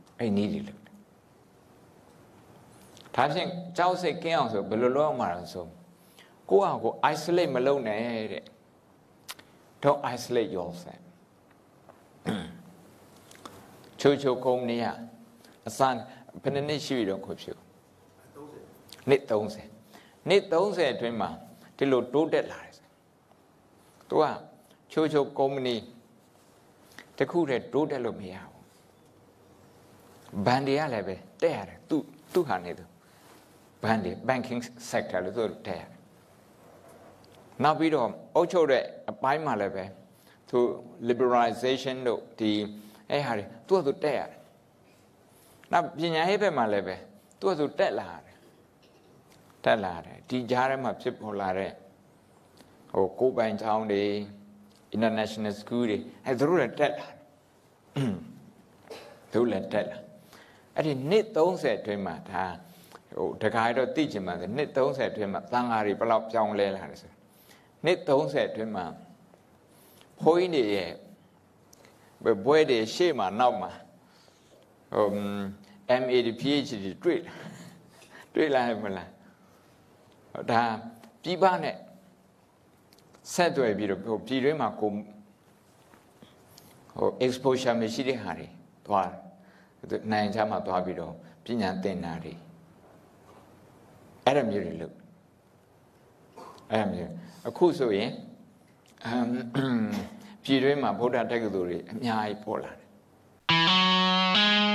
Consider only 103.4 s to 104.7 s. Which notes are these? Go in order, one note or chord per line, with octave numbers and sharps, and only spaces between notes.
E3
F#3
G#3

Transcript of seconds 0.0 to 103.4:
အဲ့နည်းတွေလုပ်တယ်ဒါဖြင့်ကြောက်စိတ်ကင်းအောင်ဆိုဘယ်လိုလုပ်အောင်မှာလဲဆို ကိုယ့်ဟာကို isolate မလုပ်နဲ့ တဲ့ don't isolate yourself ချိုချိုကုမ္ပဏီကအစဘယ်နှစ်နှစ်ရှိပြီတော့ခွဖြူနှစ် 30နှစ်30အတွင်းမှာ ဒီလိုတိုးတက်လာတယ်သူကချိုချိုကုမ္ပဏီတခုတည်းတိုးတက်လို့မရဘူးဘန်တွေကလည်းပဲတက်ရတယ်သူသူဟာနေသူ ဘန်တွေ banking sector လို့သူတက်ရတယ် နောက်ပြီးတော့အုပ်ချုပ်တဲ့အပိုင်းမှာလည်းပဲသူ liberalization တို့ဒီ အဲ့ဟာတွေသူ့အတူတက်ရတယ်နောက်ပညာရေးဘက်မှာလည်းပဲသူ့အတူတက်လာတယ်တက်လာတယ်ဒီကြားထဲမှာဖြစ်ပေါ်လာတဲ့ဟိုကိုပိုင်ချောင်းတွေ international school တွေအဲသူတို့လည်းတက်လာတယ် သူတို့လည်းတက်လာ အဲ့ဒီနှစ်30အတွင်းမှာဒါ ဟိုတခါတော့သိချင်ပါတယ်နှစ်30အတွင်းမှာသံဃာတွေဘယ်လောက်ပြောင်းလဲလာတယ်ဆို နှစ်30အတွင်းမှာ ဘုန်းကြီးတွေရဲ့ဘွဲတွေရှေ့မှာနောက်မှာဟို MA PhD တွေ့ တွေ့လာမလားဒါပြည်ပနဲ့ဆက်သွယ်ပြီးတော့ပြည်တွင်းမှာကို ဟို exposure မရှိတဲ့ဟာတွေ သွားနိုင်ချမှာသွားပြီးတော့ပညာသင်တာတွေအဲ့ဒါမျိုးတွေလုပ်အဲ့ဒါမျိုးအခုဆိုရင်အမ်ပြည်တွင်းမှာဗုဒ္ဓတက္ကသိုလ်တွေအများကြီးပေါ်လာတယ်